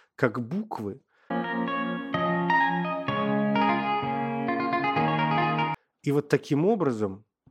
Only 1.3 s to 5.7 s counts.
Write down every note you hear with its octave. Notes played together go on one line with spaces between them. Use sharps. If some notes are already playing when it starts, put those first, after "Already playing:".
Already playing: F3 A#3 C#4
A#4
C#5
F3 C#4 D#5
A#5
G#5
D#5
C#3 G#3 C#4 C#5
A#4
G#4
F4
G#4
C#3 A#3 C#4
F4
F4
F4
G#4
D#3 A#3 C#4 G#4
C#5
A#4
G#4
F4
G#4
A#4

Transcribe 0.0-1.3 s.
как буквы,